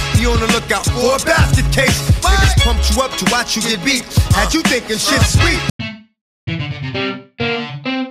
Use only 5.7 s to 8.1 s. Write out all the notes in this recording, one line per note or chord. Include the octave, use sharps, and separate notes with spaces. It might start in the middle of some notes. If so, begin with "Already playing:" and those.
A3
E3
D3
D3
C3
C3 G3
D3 A#3
C4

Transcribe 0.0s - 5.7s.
Be on the lookout for a basket case. Niggas pumped you up to watch you get beat. Had you thinking shit's sweet.